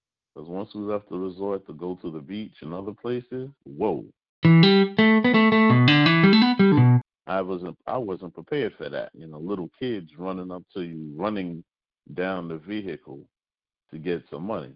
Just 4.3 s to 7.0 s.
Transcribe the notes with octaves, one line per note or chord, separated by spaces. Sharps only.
E3
G3
A3
B3
A3
A3
B2
D3
E3
G3
A3
B3
G3
D3
B2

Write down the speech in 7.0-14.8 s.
I wasn't I wasn't prepared for that. You know, little kids running up to you, running down the vehicle to get some money.